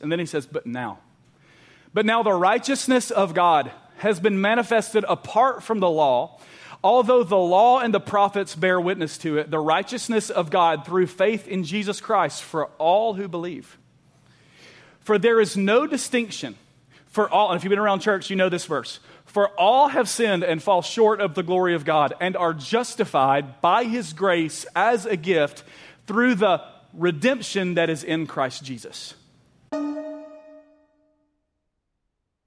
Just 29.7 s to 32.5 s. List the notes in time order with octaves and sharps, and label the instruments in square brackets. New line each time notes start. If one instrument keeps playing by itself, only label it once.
[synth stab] D4 D#5